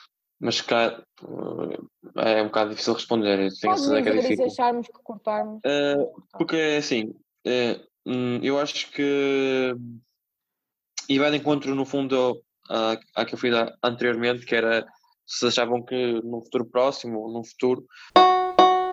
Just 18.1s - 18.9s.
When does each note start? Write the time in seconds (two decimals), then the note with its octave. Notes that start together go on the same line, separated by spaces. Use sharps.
18.16 F#4
18.59 F#4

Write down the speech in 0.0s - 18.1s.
mas cá uh, é um bocado difícil responder. Eu tenho Pode que é difícil. se acharmos que cortarmos. Uh, porque assim, hum, eu acho que e vai de encontro no fundo à, à que eu fui anteriormente, que era se achavam que num futuro próximo, num futuro,